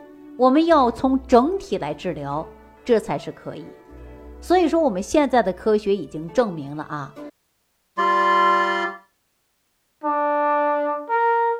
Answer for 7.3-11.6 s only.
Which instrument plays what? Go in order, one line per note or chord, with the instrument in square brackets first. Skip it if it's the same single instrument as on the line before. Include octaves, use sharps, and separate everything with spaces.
[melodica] G3 F4 D5 C6
[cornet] D4
A#4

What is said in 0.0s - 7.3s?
我们要从整体来治疗，这才是可以。所以说，我们现在的科学已经证明了啊，